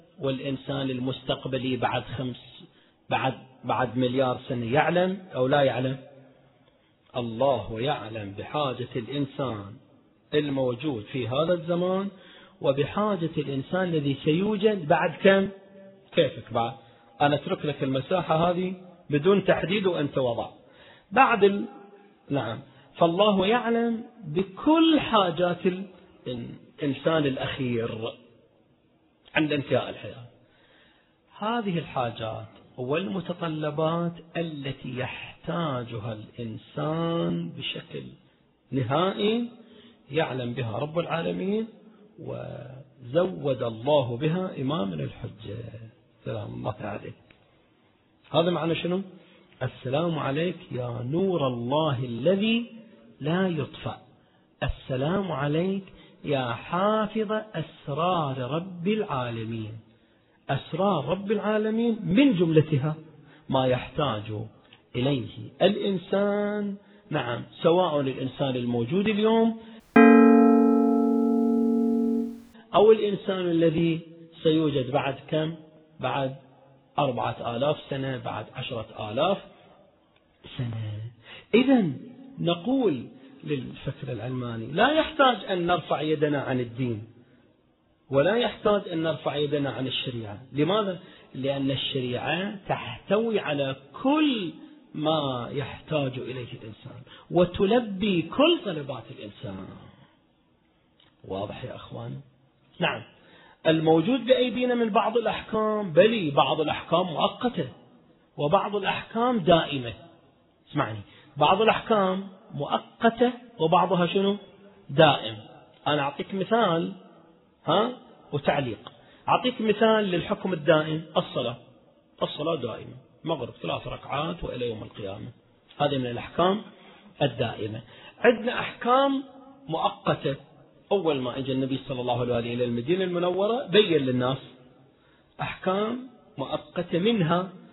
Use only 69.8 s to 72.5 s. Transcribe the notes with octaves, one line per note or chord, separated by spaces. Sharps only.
A#3 C#4 A4